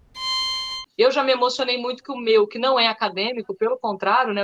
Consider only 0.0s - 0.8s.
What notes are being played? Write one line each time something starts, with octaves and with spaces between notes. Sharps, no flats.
C6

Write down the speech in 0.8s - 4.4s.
Eu já me emocionei muito que o meu, que não é acadêmico, pelo contrário, né,